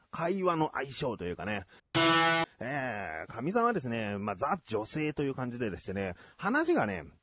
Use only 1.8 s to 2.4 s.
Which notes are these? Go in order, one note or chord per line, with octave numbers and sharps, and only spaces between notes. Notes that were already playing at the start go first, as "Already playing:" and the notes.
E3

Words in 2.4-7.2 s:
えー、神さんはですね、まあ、ザ女性という感じでですね、話がね、